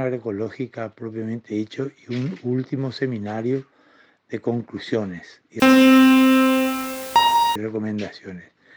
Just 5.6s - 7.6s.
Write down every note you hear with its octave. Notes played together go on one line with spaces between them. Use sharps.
C4
A#5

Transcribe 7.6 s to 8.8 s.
recomendaciones.